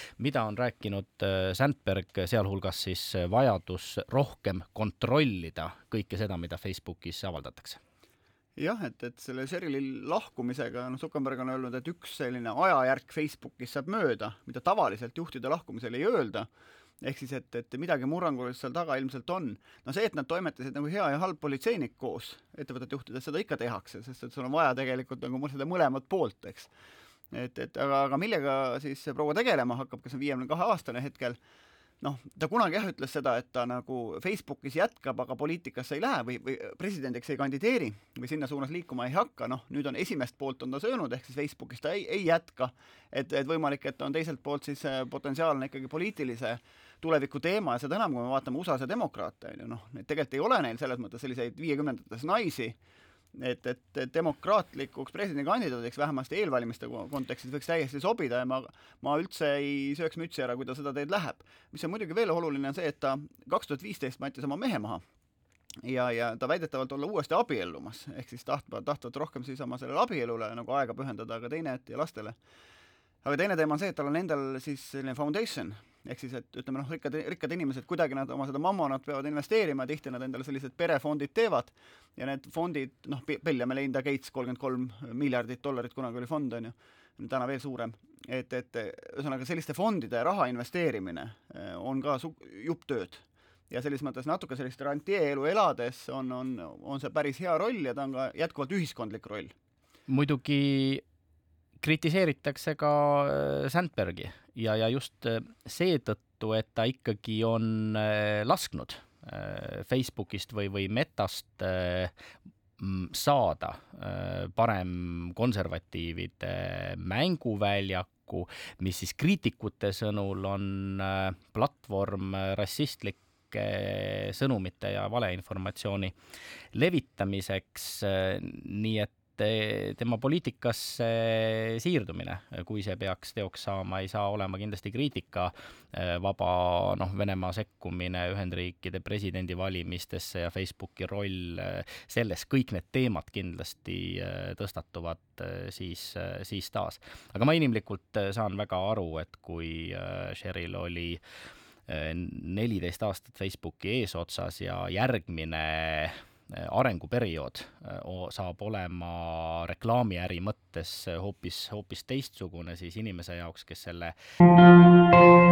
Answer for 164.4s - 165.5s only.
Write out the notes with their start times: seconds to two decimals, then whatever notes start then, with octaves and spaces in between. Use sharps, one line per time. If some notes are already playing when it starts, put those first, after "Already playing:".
Already playing: F3
164.58 F4
164.86 F4
165.13 F3 C5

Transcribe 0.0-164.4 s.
mida on rääkinud äh, Sandberg, sealhulgas siis vajadus rohkem kontrollida kõike seda, mida Facebookis avaldatakse jah, et, et selle Sherili lahkumisega, noh, Zuckerberg on öelnud, et üks selline ajajärk Facebookis saab mööda, mida tavaliselt juhtide lahkumisel ei öelda, ehk siis, et, et midagi murrangulist seal taga ilmselt on. no see, et nad toimetasid nagu hea ja halb politseinik koos ettevõtet juhtides, seda ikka tehakse, sest et sul on vaja tegelikult nagu seda mõlemat poolt, eks. Et, et aga, aga millega siis proua tegelema hakkab, kes on viiekümne kahe aastane hetkel, noh, ta kunagi jah ütles seda, et ta nagu Facebookis jätkab, aga poliitikasse ei lähe või, või presidendiks ei kandideeri või sinna suunas liikuma ei hakka, noh, nüüd on esimest poolt on ta söönud, ehk siis Facebookis ta ei, ei jätka. et, et võimalik, et on teiselt poolt siis potentsiaalne ikkagi poliitilise tuleviku teema ja seda enam, kui me vaatame USA-s ja demokraate, on ju, noh, tegelikult ei ole neil selles mõttes selliseid viiekümnendates naisi, et, et demokraatlikuks presidendikandidaadiks vähemasti eelvalimiste kontekstis võiks täiesti sobida ja ma, ma üldse ei sööks mütsi ära, kui ta seda teed läheb. mis on muidugi veel oluline, on see, et ta kaks tuhat viisteist mattis oma mehe maha ja, ja ta väidetavalt olla uuesti abiellumas, ehk siis tahtva, tahtvat rohkem siis oma sellele abielule nagu aega pühendada, aga teine, et ja lastele. aga teine teema on see, et tal on endal siis selline foundation, ehk siis, et ütleme noh, rikkad, rikkad inimesed, kuidagi nad oma seda mammonat peavad investeerima, tihti nad endale sellised perefondid teevad. Ja need fondid, noh, Bill ja Melinda Gates, kolmkümmend kolm miljardit dollarit kunagi oli fond, on ju, täna veel suurem, et, et ühesõnaga selliste fondide raha investeerimine eh, on ka su-, jupp tööd. Ja selles mõttes natuke sellist rantieelu elades on, on, on see päris hea roll ja ta on ka jätkuvalt ühiskondlik roll. muidugi kritiseeritakse ka äh, Sandbergi ja, ja just äh, seetõttu, et ta ikkagi on äh, lasknud Facebookist või, või Metast saada parem konservatiivide mänguväljaku, mis siis kriitikute sõnul on platvorm rassistlike sõnumite ja valeinformatsiooni levitamiseks, nii et tema poliitikasse siirdumine, kui see peaks teoks saama, ei saa olema kindlasti kriitika eh, noh, Venemaa sekkumine Ühendriikide presidendivalimistesse ja Facebooki roll eh, selles, kõik need teemad kindlasti eh, tõstatuvad siis, siis taas. aga ma inimlikult saan väga aru, et kui Sheryl oli neliteist aastat Facebooki eesotsas ja järgmine arenguperiood äh, saab olema reklaamiäri mõttes hoopis, hoopis teistsugune siis inimese jaoks, kes selle